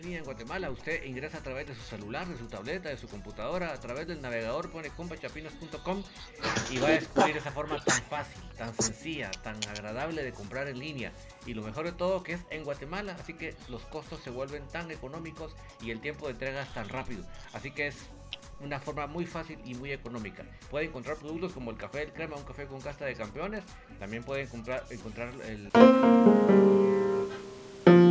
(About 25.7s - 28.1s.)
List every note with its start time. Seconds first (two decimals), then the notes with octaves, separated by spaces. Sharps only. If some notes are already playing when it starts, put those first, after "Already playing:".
25.75 A#3
25.80 C4
26.03 A#3
26.26 G#3
26.48 G3
27.87 F3